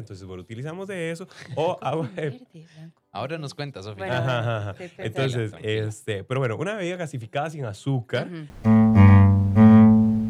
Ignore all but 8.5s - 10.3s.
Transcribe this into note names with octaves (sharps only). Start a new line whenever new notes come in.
A2
G2
A2